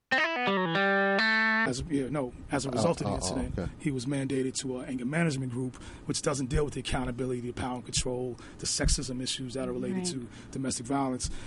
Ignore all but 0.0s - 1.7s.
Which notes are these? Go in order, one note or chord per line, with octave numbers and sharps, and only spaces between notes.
C4
D#4
E4
B3
G3
F#3
E3
G3
A3